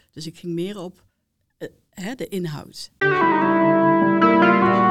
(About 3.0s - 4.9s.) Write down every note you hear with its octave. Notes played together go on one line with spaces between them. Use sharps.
D3 G4
F#4
G3 E4
D#4
G3 E4
D3
D3
G3
A#3 E4
G3 F4
A#2 F#4